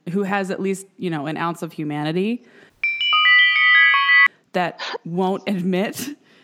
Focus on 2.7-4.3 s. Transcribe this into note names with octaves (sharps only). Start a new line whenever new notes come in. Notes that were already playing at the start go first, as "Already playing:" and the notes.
D7
F#7
D#6
B6
G7
C#7
G#6
C#6
B6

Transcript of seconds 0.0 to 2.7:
who has at least, you know, an ounce of humanity